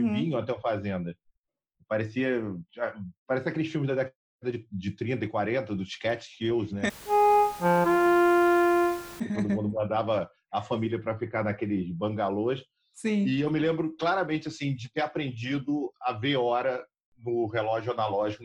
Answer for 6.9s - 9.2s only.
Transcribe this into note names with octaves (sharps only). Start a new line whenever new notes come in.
G#4
F3
F4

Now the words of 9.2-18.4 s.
Que todo mundo mandava a família para ficar naqueles bangalôs. Sim. E eu me lembro claramente, assim, de ter aprendido a ver hora no relógio analógico